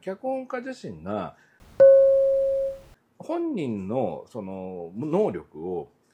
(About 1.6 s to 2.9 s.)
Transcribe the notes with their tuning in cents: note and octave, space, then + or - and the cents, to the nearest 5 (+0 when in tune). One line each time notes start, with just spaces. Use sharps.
C#5 -40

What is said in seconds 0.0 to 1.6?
脚本家自身が